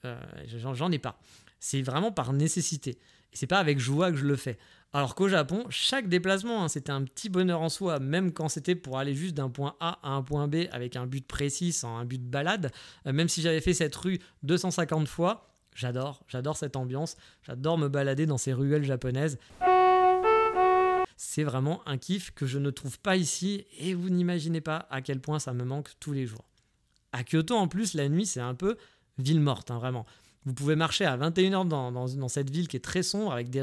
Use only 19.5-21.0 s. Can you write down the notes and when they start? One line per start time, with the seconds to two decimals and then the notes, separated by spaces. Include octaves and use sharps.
19.62 F#4
20.24 A4
20.56 F#4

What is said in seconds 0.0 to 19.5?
Euh, j'en ai pas. C'est vraiment par nécessité. Et c'est pas avec joie que je le fais. Alors qu'au Japon, chaque déplacement, hein, c'était un petit bonheur en soi, même quand c'était pour aller juste d'un point A à un point B avec un but précis, sans un but de balade. Euh, même si j'avais fait cette rue 250 fois, J'adore, j'adore cette ambiance, j'adore me balader dans ces ruelles japonaises.